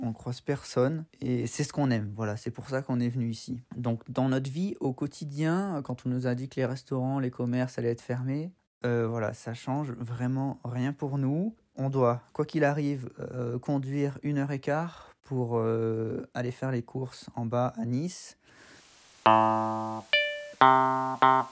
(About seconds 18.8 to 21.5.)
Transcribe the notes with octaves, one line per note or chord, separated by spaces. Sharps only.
A2
D5
C3
C3